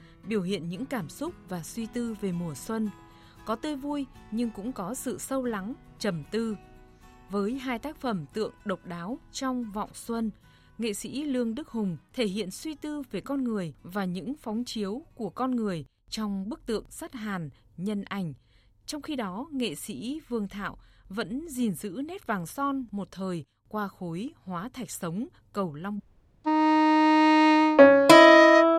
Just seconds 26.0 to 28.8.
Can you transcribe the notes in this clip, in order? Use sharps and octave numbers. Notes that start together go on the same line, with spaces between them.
D#4
C#4
E4 D#5